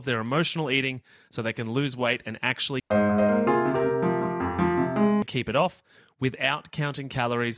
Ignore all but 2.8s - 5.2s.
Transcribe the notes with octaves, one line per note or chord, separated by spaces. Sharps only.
G#2 C5 D#5
G#2
C5 D#5
A#3
C3 F4 G#4
C3
G4 A#4
C3
F3
F3
F2
F3
C3
G#3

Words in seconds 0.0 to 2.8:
of their emotional eating so they can lose weight and actually